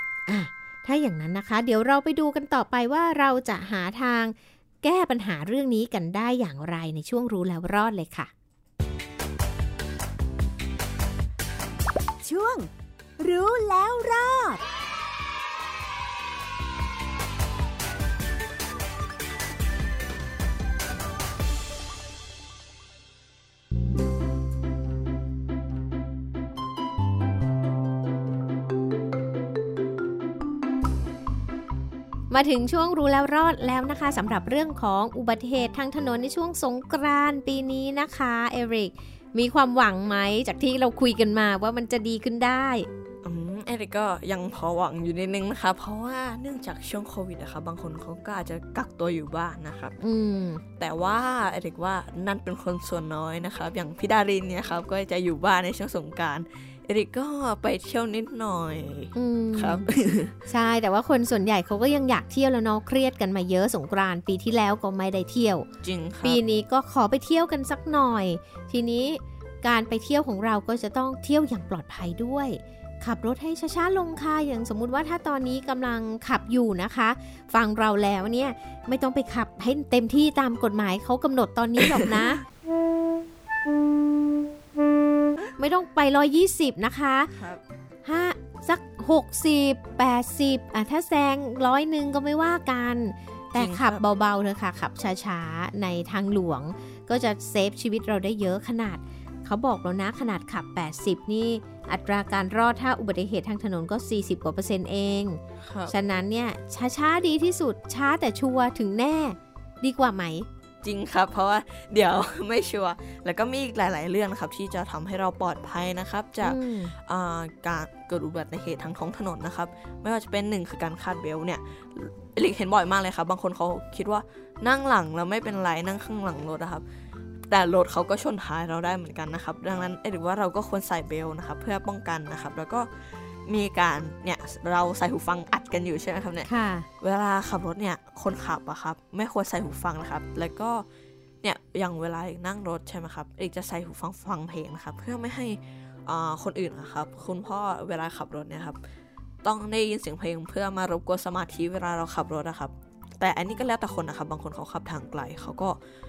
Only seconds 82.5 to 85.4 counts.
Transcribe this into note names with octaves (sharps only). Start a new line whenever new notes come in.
E4
A5
D4
D4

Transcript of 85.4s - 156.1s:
ไม่ต้องไป 120 นะคะครับ ห้าสัก 60 80อะถ้าแซง ร้อยหนึ่งก็ไม่ว่ากันแต่จริงขับครับเบาๆเถอะค่ะ ขับช้าๆ ในทางหลวง ก็จะ save ชีวิตเราได้เยอะขนาด เขาบอกแล้วนะขนาดขับ 80 นี่ อัตราการรอดถ้าอุบัติเหตุทางถนนก็ 40 กว่าเปอร์เซ็นต์เอง ครับฉะนั้นเนี่ยช้าๆดีที่สุดช้าแต่ชัวร์ถึงแน่ดีกว่าไหมจริงครับ เพราะว่าเดี๋ยวไม่ชัวร์แล้วก็มีอีกหลาย ๆ เรื่องนะครับ ที่จะทำให้เราปลอดภัยนะครับ จากอืมอ่าการเกิดอุบัติเหตุทางท้องถนนนะครับ ไม่ว่าจะเป็นหนึ่งคือการคาด belt เนี่ย เอลิกเห็นบ่อยมากเลยครับ บางคนเขาคิดว่านั่งหลังแล้วไม่เป็นไรนั่งข้างหลังรถนะครับแต่รถเขาก็ชนท้ายเราได้เหมือนกันนะครับ ดังนั้นเอลิกว่าเราก็ควรใส่เบลต์นะครับ เพื่อป้องกันนะครับ แล้วก็มีการเนี่ยเราใส่หูฟังอัด กันอยู่ใช่ไหมครับเนี่ยค่ะเวลาขับรถเนี่ยคนขับอะครับ ไม่ควรใส่หูฟังนะครับ แล้วก็เนี่ยอย่างเวลาเอกนั่งรถใช่ไหมครับเอกจะใส่หูฟังฟังเพลงนะครับ เพื่อไม่ให้อ่าคนอื่นนะครับ คุณพ่อเวลาขับรถเนี่ยครับต้องได้ยินเสียงเพลงเพื่อมารบกวนสมาธิเวลาเราขับรถนะครับแต่อันนี้ก็แล้วแต่คนนะครับ บางคนเขาขับทางไกลเขาก็